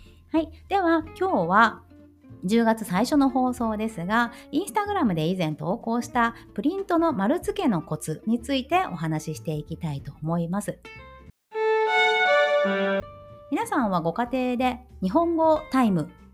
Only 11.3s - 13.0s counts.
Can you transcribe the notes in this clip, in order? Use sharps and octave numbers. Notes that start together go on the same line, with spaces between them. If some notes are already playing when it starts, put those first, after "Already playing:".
A4
F#5
D5
G3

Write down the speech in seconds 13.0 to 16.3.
皆さんはご家庭で日本語タイム